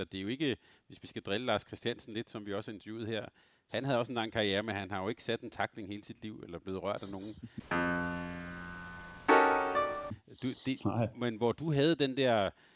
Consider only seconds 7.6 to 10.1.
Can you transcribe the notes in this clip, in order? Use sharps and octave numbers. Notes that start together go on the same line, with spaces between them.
F2
C#4 D#4 F#4 G4 A4 A#4
D5 D6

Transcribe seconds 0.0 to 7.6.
Det er jo ikke, hvis vi skal drille Lars Christiansen lidt, som vi også har interviewet her, han havde også en lang karriere, men han har jo ikke sat en takling hele sit liv, eller blevet rørt af nogen.